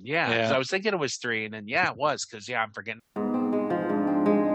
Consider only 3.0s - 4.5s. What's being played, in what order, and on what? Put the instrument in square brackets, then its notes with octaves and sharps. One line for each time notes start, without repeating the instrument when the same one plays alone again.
[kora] G#2 [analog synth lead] B3
[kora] C4
G#3
F3
[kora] G#2 [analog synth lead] D4
[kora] C4
G#3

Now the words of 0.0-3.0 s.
Yeah, yeah. I was thinking it was three, and then yeah, it was because yeah, I'm forgetting